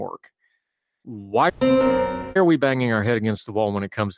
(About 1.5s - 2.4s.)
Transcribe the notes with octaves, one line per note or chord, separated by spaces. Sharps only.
C4
F#2 A#4